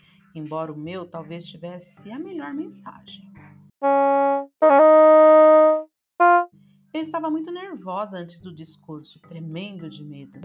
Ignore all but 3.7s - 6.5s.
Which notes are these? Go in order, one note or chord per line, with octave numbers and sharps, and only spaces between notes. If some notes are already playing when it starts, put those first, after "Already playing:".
C#4
D#4
C#4
D#4
F4